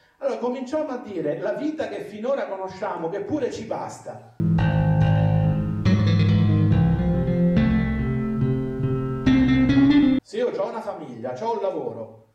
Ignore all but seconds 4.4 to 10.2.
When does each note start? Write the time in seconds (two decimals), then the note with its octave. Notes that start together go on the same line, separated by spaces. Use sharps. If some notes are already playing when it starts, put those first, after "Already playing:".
Already playing: G#2 E3
4.58 G#1
5.01 G#1
5.43 G#2
5.85 G#2 F#3
5.99 F3
6.06 E3
6.19 D#3
6.28 G#2 E3
6.49 D#3
6.71 C2 E3
6.99 F3
7.14 C3
7.27 F3
7.56 C2 A3
7.99 C3
8.41 C3
8.83 C3
9.26 C2 C4
9.48 C4
9.69 C3 C#4
9.90 D4
10.02 C4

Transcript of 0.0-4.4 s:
Allora cominciamo a dire la vita che finora conosciamo, che pure ci basta.